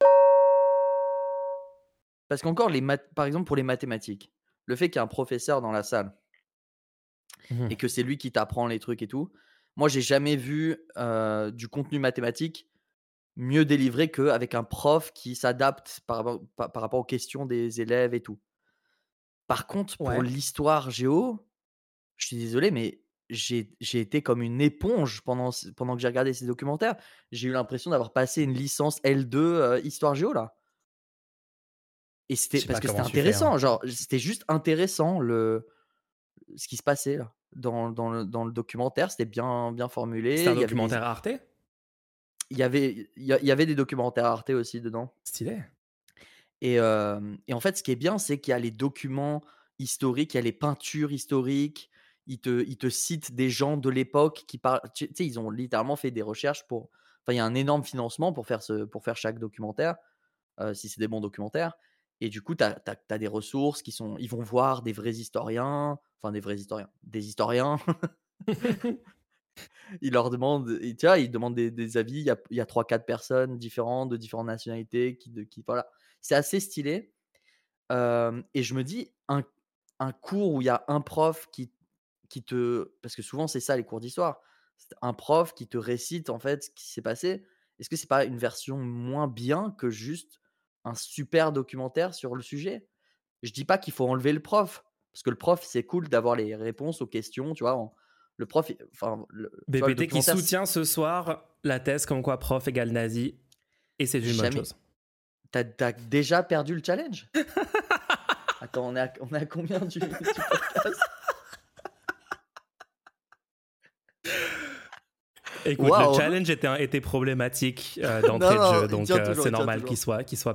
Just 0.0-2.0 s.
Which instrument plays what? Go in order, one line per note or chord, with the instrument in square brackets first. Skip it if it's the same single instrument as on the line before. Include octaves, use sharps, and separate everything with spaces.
[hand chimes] C#5 A#5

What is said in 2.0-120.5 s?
Parce qu'encore, les par exemple, pour les mathématiques, le fait qu'il y a un professeur dans la salle Mhm. et que c'est lui qui t'apprend les trucs et tout, moi, j'ai jamais vu euh, du contenu mathématique mieux délivré qu'avec un prof qui s'adapte par, rapport- par, par rapport aux questions des élèves et tout. Par contre, pour Ouais. l'histoire géo, je suis désolé, mais j'ai été comme une éponge pendant que j'ai regardé ces documentaires. J'ai eu l'impression d'avoir passé une licence L2 euh, histoire géo là. Et c'était parce que c'était fais, hein. intéressant, genre c'était juste intéressant le ce qui se passait là dans, dans, le, dans le documentaire, c'était bien bien formulé. C'est un il y avait des- documentaire Arte? Il y avait il y, avait des documentaires Arte aussi dedans. Stylé. Et, euh, et en fait, ce qui est bien, c'est qu'il y a les documents historiques, il y a les peintures historiques. Ils te, ils te citent des gens de l'époque qui parlent. Tu sais, ils ont littéralement fait des recherches pour. Enfin, il y a un énorme financement pour faire, ce, pour faire chaque documentaire, euh, si c'est des bons documentaires. Et du coup, tu as, des ressources qui sont. Ils vont voir des vrais historiens. Enfin, des vrais historiens. Des historiens. ils leur demandent. Tu vois, ils demandent des, des avis. Il y a, a 3-4 personnes différentes, de différentes nationalités. Qui, de, qui, voilà. C'est assez stylé. Et je me dis, un, un cours où il y a un prof qui, qui te. Parce que souvent, c'est ça les cours d'histoire. Un prof qui te récite en fait ce qui s'est passé. Est-ce que c'est pas une version moins bien que juste un super documentaire sur le sujet Je dis pas qu'il faut enlever le prof. Parce que le prof, c'est cool d'avoir les réponses aux questions, tu vois. en- Le prof, enfin, le, tu vois, le BPT qui soutient ce soir la thèse comme quoi prof égale nazi. Et c'est une bonne chose. T'as déjà perdu le challenge? Attends, on est à, on à combien du, du podcast? Écoute, Waouh. le challenge était, était problématique euh, d'entrée de jeu, donc euh, c'est normal qu'il soit,